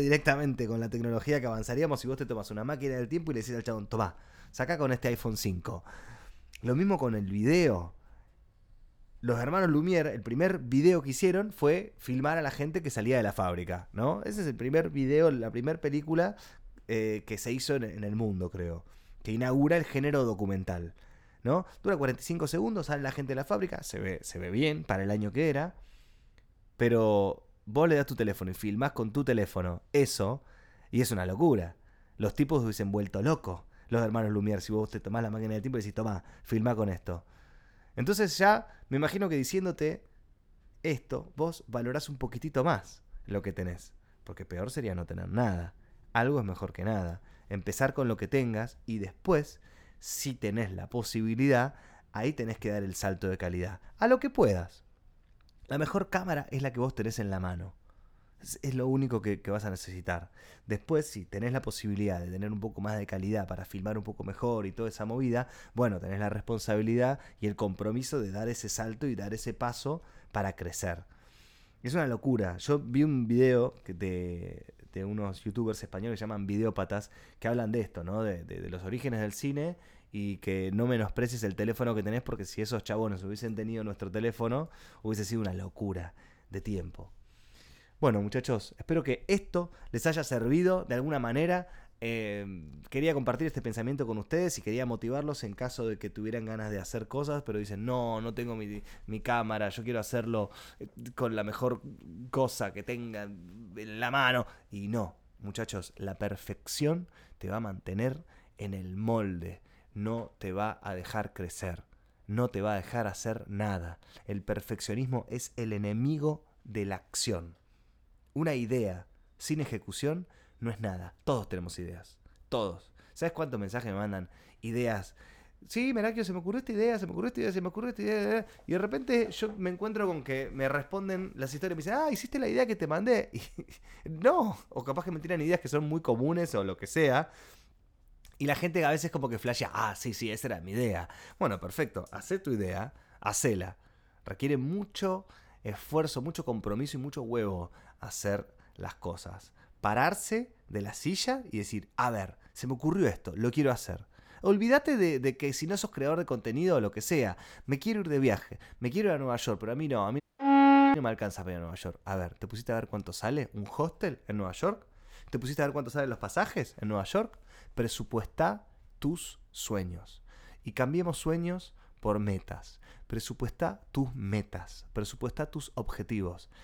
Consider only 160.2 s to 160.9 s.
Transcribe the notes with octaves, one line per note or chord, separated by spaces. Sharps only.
C#4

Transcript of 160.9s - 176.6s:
no me alcanza para ir a Nueva York. A ver, ¿te pusiste a ver cuánto sale un hostel en Nueva York? ¿Te pusiste a ver cuánto salen los pasajes en Nueva York? Presupuesta tus sueños. Y cambiemos sueños por metas. Presupuesta tus metas, presupuesta tus objetivos.